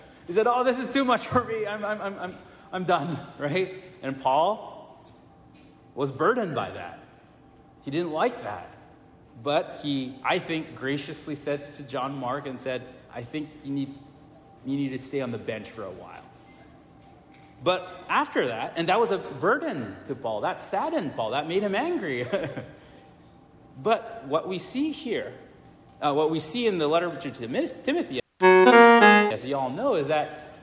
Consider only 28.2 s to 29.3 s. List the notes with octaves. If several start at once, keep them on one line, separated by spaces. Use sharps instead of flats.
F#3
B3
A#3
G#3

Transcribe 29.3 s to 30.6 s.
as you all know, is that